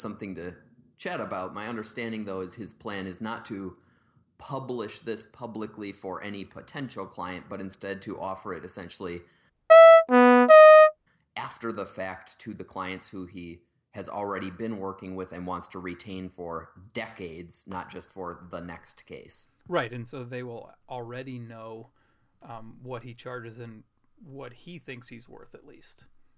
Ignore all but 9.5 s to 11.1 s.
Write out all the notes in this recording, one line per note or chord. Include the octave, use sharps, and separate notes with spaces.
E5
B3
D#5